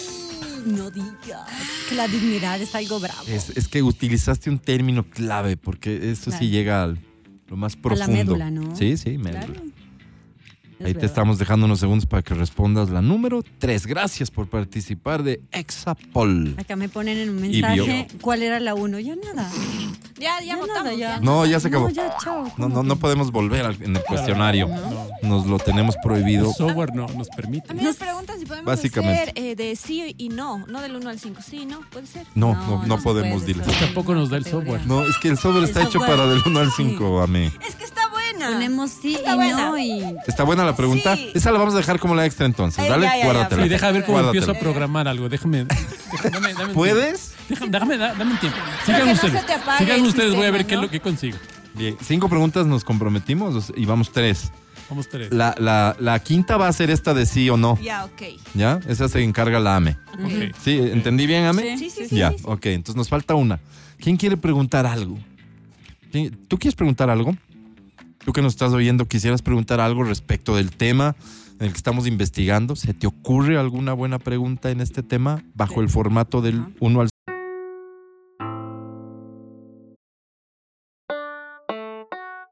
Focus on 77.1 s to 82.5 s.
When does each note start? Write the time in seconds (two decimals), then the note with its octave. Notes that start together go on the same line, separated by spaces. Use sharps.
77.28 F#4
78.40 A2 C4
81.10 D4
81.69 A3
82.12 F#4